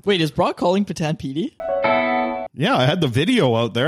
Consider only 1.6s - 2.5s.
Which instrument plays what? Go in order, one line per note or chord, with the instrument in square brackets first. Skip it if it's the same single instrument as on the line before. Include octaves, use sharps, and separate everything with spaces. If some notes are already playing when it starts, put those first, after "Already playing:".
Already playing: [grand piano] E5 F#5
C#5
[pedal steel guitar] B3 E4 A4 [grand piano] E5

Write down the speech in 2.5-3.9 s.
Yeah, I had the video out there.